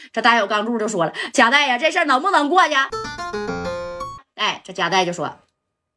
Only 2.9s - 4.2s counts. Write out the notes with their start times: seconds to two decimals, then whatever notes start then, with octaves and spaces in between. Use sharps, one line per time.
2.92 A4
3.04 D4
3.18 F4
3.33 G#3
3.48 F2
3.65 F3
4.00 C#6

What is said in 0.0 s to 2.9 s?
这大小钢柱就说了：“贾代呀，这事儿能不能过去？”